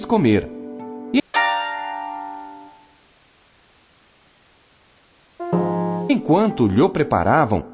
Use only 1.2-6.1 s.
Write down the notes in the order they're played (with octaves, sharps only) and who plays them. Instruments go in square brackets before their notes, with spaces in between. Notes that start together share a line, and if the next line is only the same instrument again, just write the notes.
[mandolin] D4 G4 F5 A#5
[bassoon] F4
[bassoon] G#2 [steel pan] F3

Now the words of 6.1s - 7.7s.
enquanto lhe preparavam,